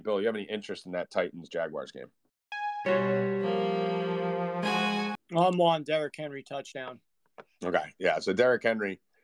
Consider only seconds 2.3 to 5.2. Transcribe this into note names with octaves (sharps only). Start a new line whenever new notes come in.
G#5
B2 G3 F#4 C5 C#5
F3 A#3
G#3 F#4 G#4 G#5